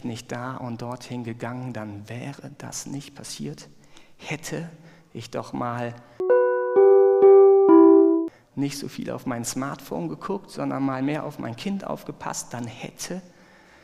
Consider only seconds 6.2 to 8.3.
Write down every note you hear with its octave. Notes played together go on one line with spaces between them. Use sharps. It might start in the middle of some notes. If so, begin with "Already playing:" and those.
Already playing: F#4
B4
G4
G4
E4